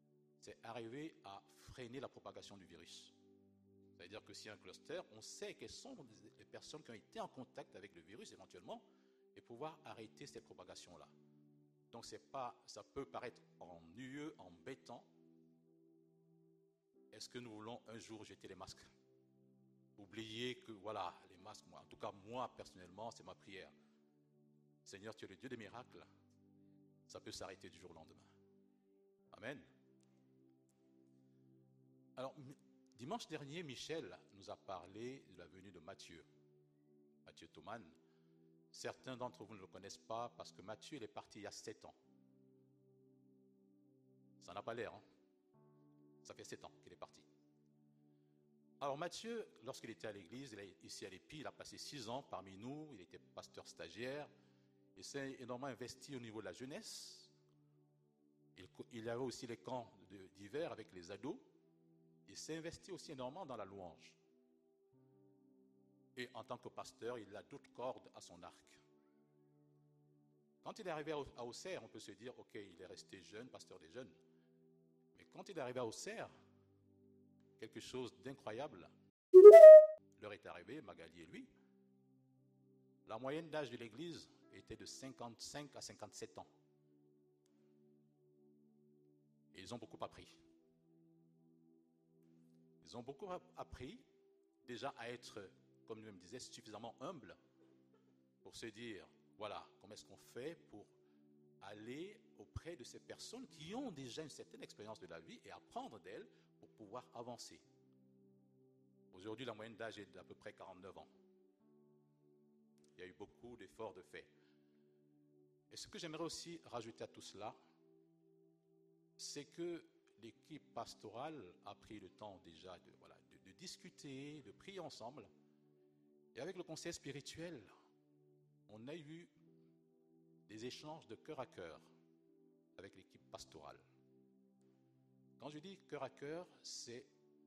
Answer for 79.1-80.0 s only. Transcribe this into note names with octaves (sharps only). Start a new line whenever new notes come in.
F#4
G#4
E5
D#5